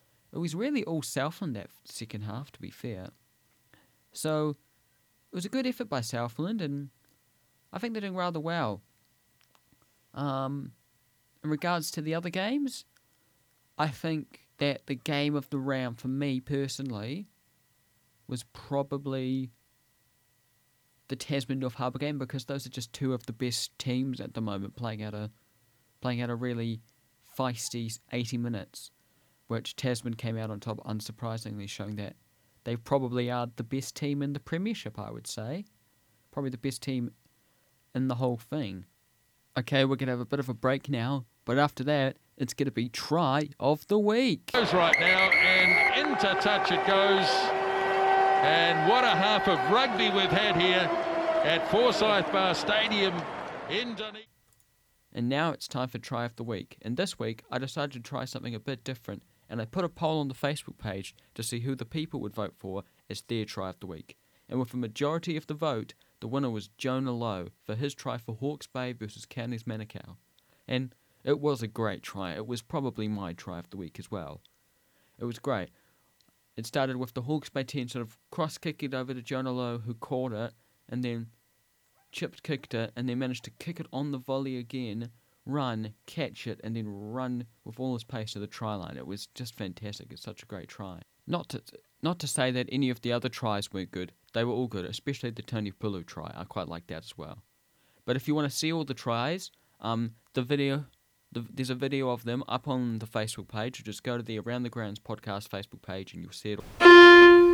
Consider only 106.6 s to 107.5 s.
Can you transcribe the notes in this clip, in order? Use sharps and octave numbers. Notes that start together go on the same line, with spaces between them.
F4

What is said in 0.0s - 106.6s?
it was really all Southland that second half to be fair. So it was a good effort by Southland and I think they're doing rather well. Um in regards to the other games, I think that the game of the round for me personally was probably the Tasman North Harbour game because those are just two of the best teams at the moment playing at a playing out a really feisty 80 minutes, which Tasman came out on top unsurprisingly, showing that they probably are the best team in the Premiership. I would say, probably the best team in the whole thing. Okay, we're gonna have a bit of a break now, but after that, it's gonna be try of the week. Goes right now and into touch it goes. And what a half of rugby we've had here at Forsyth Barr Stadium in Dunedin. And now it's time for Try of the Week. And this week, I decided to try something a bit different, and I put a poll on the Facebook page to see who the people would vote for as their Try of the Week. And with a majority of the vote, the winner was Jonah Lowe for his try for Hawke's Bay versus Counties Manukau. And it was a great try. It was probably my Try of the Week as well. It was great. It started with the Hawke's Bay 10 sort of cross kick it over to Jonah Lowe, who caught it, and then chipped kicked it and then managed to kick it on the volley again, run, catch it, and then run with all his pace to the try line. It was just fantastic. It's such a great try. Not to not to say that any of the other tries weren't good. They were all good, especially the Tony Pulu try. I quite like that as well. But if you want to see all the tries, um, the video, the, there's a video of them up on the Facebook page. So just go to the Around the Grounds podcast Facebook page, and you'll see it